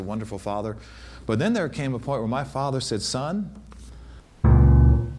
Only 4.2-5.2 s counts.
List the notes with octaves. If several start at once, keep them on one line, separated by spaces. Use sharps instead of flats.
C#2 A#2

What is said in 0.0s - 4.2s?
a wonderful father. But then there came a point where my father said, Son,